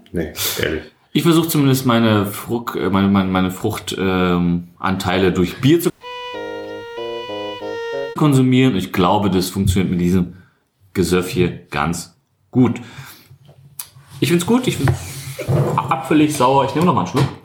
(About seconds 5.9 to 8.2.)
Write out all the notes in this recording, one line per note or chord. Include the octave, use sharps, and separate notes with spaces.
B4
G#2 A#4
A#4
A#2 B4
G#2
G#2 A#4
C#3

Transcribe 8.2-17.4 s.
konsumieren. Ich glaube, das funktioniert mit diesem Gesöff hier ganz gut. Ich find's gut, ich find's apfelig, sauer. Ich nehme noch mal einen Schluck.